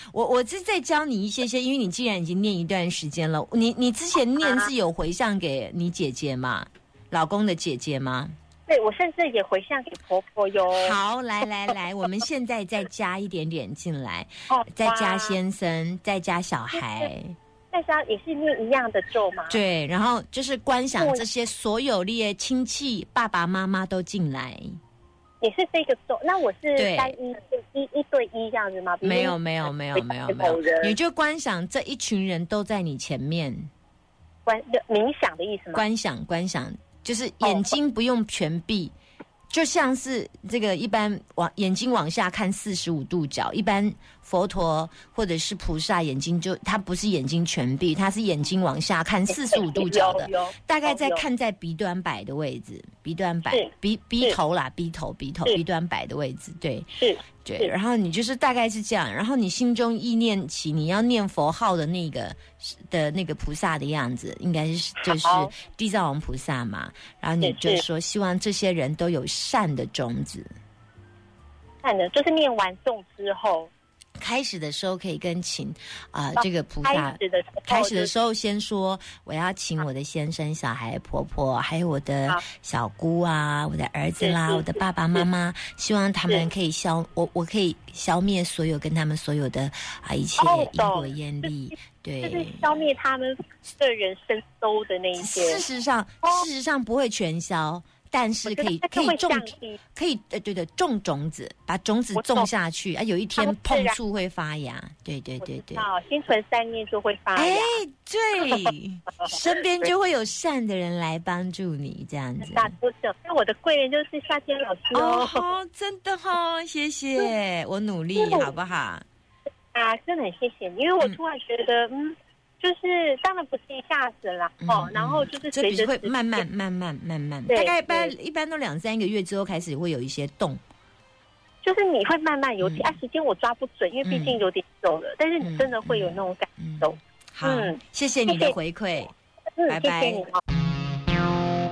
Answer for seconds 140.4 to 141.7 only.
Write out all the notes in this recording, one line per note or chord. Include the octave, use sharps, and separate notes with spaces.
C#3 E3 F3
C3 D#3 F3 F4